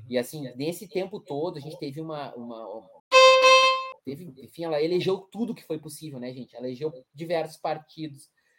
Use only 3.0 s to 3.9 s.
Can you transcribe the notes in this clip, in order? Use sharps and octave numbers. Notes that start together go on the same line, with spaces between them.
C5
C5